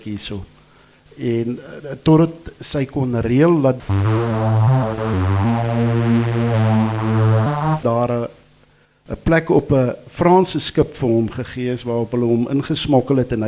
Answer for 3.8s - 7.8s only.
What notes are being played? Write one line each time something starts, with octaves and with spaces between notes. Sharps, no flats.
G2
A2
A#2
A2
C3
A2
A2
F#2
G2
A#2
A2
D3
D#3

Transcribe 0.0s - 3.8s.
hierso. En uh, totdat sy kon reël dat